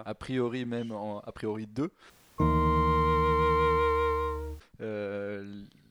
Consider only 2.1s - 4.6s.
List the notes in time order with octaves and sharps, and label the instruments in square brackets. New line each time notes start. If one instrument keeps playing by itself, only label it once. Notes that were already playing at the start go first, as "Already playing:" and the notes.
[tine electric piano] D2 D#4 [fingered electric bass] D#3 E3 A#3 [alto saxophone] A#4 [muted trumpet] C6